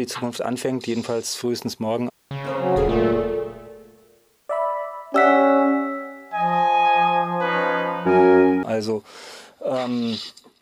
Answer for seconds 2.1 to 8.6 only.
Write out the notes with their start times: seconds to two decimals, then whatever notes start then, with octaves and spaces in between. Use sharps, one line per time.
2.31 C#3
2.44 A#3 C4 A#4
2.59 F#3
2.76 E1 A#2 G#4 A4 G5
2.89 A3
4.49 D5 E5 B5
5.14 C#4 G4 D5 E5 F#5 E6 B6
6.34 F3 D#5 G#5
7.41 C#4 D#4 B4
8.06 F#2 A#4 G#5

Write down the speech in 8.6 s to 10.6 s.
Also ähm,